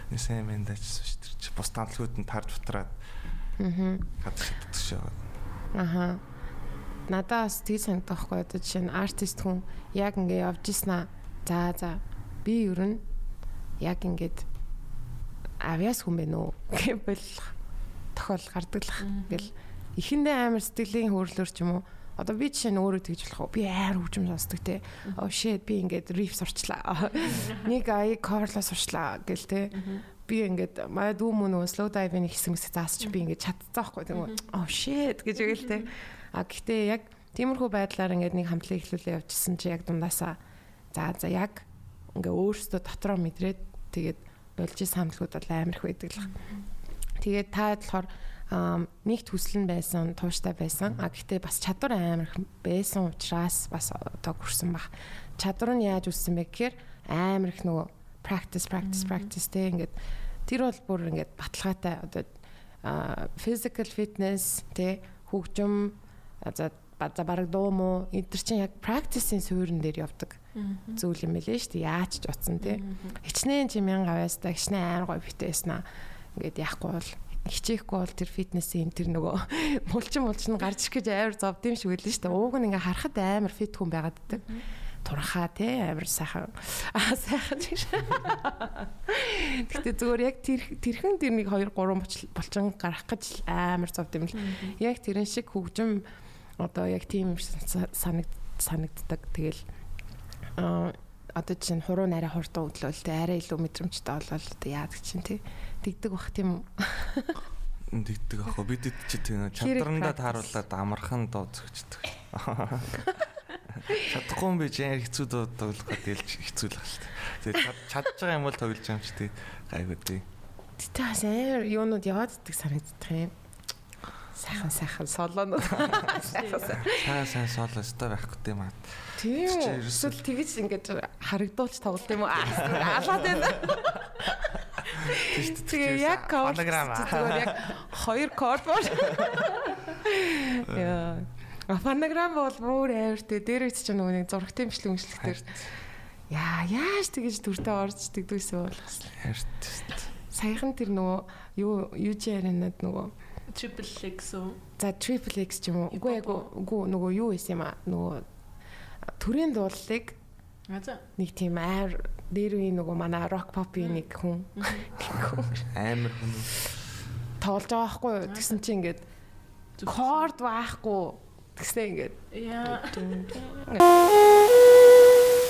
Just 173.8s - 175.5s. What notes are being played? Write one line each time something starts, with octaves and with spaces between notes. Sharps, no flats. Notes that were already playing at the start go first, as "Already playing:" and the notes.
Already playing: F4
G#4
B4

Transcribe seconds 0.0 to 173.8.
сайн мэнд ажилласан шүү дээ бус таантлагууд нь тарж бутраад аа хадшигддаг шүү аха. Надаас тийг санагдах байхгүй одоо жишээ нь артист хүн яг ингэ явж иснаа за за. Би ер нь яг ингээд авьяас хүн бэ нөө гэвэл тохиол гардаг л гэл эхэндээ амар сэтгэлийн хөөрлөөр ч юм уу. Одоо би жишээ нь өөрөө тэгж болох би амар хөгжим сонсдог те. Oh shit би ингээд риф сурчлаа нэг ай корло сурчлаа гэл те. Би ингээд маа дүү мөн нөгөө slow dive-ийн хэсэг мэсэг заасч би ингээд чадцсан байхгүй тийм үү? Oh shit гэж өгөл те. А гэхдээ яг тиймэрхүү байдлаар ингээд нэг хамтлаг ихлүүлээ явчихсан чи яг дундаасаа. За за яг ингээ өөрсдөө дотроо мэдрээд тэгээд болж исэн хамтлагууд бол амар их байдаг л. Тэгээд та болохоор нэгт хүсэл нь байсан, тууштай байсан. А гэхдээ бас чадвар амар их байсан учраас бас одоо хүрсэн баг. Чадвар нь яаж үссэн бэ гэхээр амар их нөгөө practice practice practice тэ ингээд тэр бол бүр ингээд баталгаатай одоо physical fitness тэ хөгжим за за бараг дуу энэ төр чинь яг practice-ийн суурин дээр явдаг зүйл юм байлээ шүү дээ. Яаж ч утсан тий. Хичнээн чи мянга авяастай хичнээн амар гоё битээснаа. Ингээд яахгүй бол хичээхгүй бол тэр фитнесийн тэр нөгөө мулчин мулчин гарч ирэх гэж амар зовд юм шиг байлээ шүү дээ. Ууг нь ингээ харахад амар фит хүн байгаад ддаг. Турхаа тий амар сайхан. Аа сайхан гэж. Гэтэ зүгээр яг тэр тэрхэн тэр нэг 2 3 булчин гарах гэж амар зовд юм л. Яг тэрэн шиг хөгжим одоо яг тийм санагд санагддаг. Тэгэл аа одоо чинь хуруу нарай хурдан өдлөөлтэй арай илүү мэдрэмжтэй болвол яадаг чинь тий дигдэг бах тийм. Дигдэг ах бид чи тийм чадрандаа тааруулаад амархан дууцгчдаг чадахгүй юм би жаа хэцүү дуудлах гэдэг хэцүү л дээ тэгээд чадж байгаа юм бол тоглож юм чи тий гайгүй тий Тэгтээс амар юунууд яваад иддэг санагддаг юм сайхан сайхан солоно. Сайн сайн соло өстой байхгүй тийм аа. Тийм. Эсвэл тэгэж ингэж харагдуулж тоглолт юм уу? Алаад байна. Тэгээ яг фонограм. зүгээр яг хоёр код бол. Яа. Фонограм бол бүр аавартай. Дээр үз чинь нөгөө нэг зурагтай имжлэг имжлэгтэр. Яа, яаж тэгэж дүртэй орж тэгдвэсээ бол. Харт. Саяхан тэр нөгөө юу UG аренад нөгөө Triple X үү? за triple X ч юм уу. Үгүй айгу үгүй нөгөө юу байсан юм а нөгөө төрийн дуулалыг нэг тийм аяр дээр үе нөгөө манай рок попын нэг хүн Амар хүн. тоглож байгаа байхгүй юу? Тэгсэн чинь ингээд корд байхгүй тэгснэ ингээд Яа.